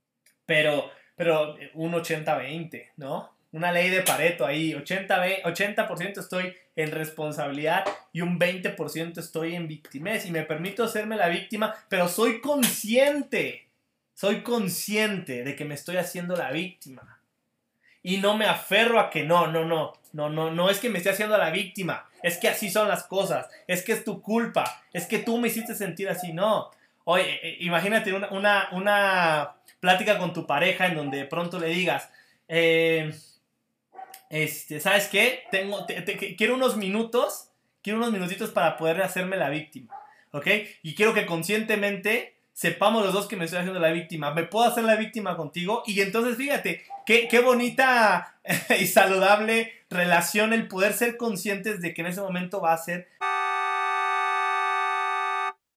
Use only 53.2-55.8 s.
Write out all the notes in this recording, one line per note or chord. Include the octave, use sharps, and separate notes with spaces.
G4 F#5 A5 D#6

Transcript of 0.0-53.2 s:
pero, pero un 80-20, ¿no? Una ley de Pareto ahí, 80%, 80 estoy en responsabilidad y un 20% estoy en victimez y me permito hacerme la víctima, pero soy consciente, soy consciente de que me estoy haciendo la víctima. Y no me aferro a que no, no, no, no, no, no es que me esté haciendo la víctima, es que así son las cosas, es que es tu culpa, es que tú me hiciste sentir así, no. Oye, eh, imagínate una, una, una plática con tu pareja en donde de pronto le digas, eh, este, ¿sabes qué? Tengo, quiero unos minutos, quiero unos minutitos para poder hacerme la víctima, ¿ok? Y quiero que conscientemente sepamos los dos que me estoy haciendo la víctima. Me puedo hacer la víctima contigo y entonces fíjate, qué, qué bonita y saludable relación el poder ser conscientes de que en ese momento va a ser